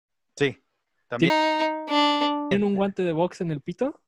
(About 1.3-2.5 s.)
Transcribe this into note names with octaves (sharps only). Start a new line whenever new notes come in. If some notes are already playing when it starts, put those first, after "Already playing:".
Already playing: D#4
D4